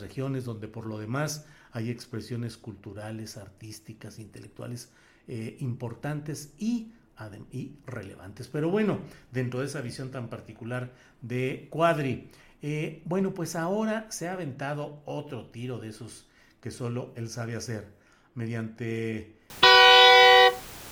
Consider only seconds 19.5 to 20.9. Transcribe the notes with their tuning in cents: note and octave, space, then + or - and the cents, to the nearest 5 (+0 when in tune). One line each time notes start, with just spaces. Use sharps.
F#4 +45 B4 +0